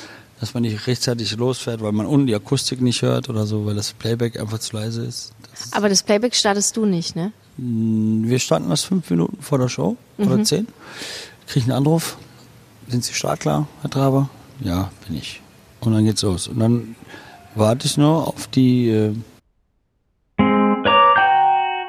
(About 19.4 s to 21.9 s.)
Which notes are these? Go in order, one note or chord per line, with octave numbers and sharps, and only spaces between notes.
G#3 C4
B4 C#5 A#5 D6
F#4 G5 A#5 G6